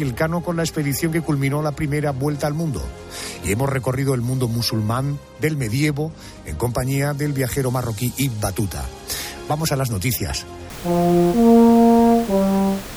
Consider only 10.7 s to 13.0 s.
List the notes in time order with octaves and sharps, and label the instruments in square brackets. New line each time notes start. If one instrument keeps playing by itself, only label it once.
[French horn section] F3
A#3
G3